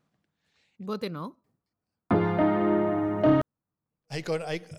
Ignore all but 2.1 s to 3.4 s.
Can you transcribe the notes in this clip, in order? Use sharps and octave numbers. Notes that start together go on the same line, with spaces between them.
G#2 F3 G#3 F4
D#4
C#3 D#4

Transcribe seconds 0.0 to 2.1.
Vote no.